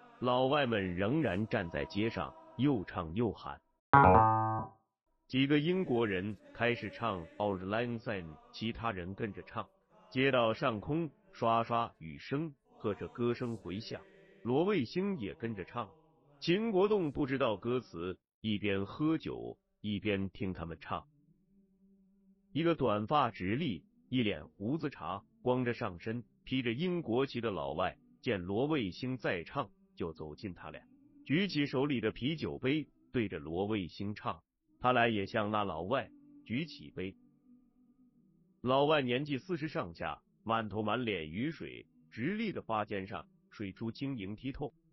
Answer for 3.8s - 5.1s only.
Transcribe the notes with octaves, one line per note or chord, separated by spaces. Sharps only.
C#3
F#2
A2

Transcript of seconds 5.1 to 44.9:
几个英国人开始唱《Our Lion Sign》，其他人跟着唱。街道上空刷刷雨声和着歌声回响，罗卫星也跟着唱。秦国栋不知道歌词，一边喝酒一边听他们唱。一个短发直立、一脸胡子茬、光着上身、披着英国旗的老外，见罗卫星在唱，就走近他俩，举起手里的啤酒杯，对着罗卫星唱。他俩也向那老外举起杯。老外年纪四十上下，满头满脸雨水，直立的发尖上水珠晶莹剔透，